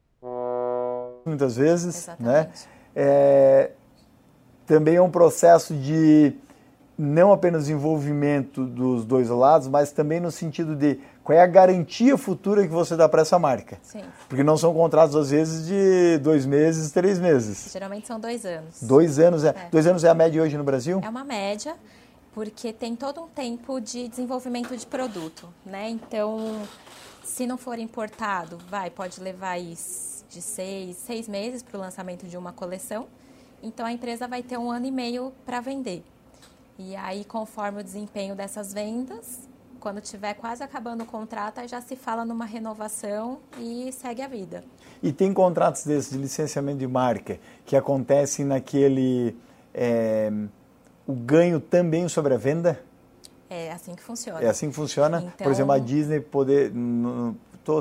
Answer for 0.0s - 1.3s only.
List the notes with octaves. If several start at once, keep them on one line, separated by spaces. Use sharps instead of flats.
B2